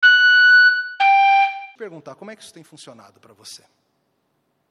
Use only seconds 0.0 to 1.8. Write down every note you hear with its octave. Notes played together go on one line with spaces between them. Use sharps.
F#6
G5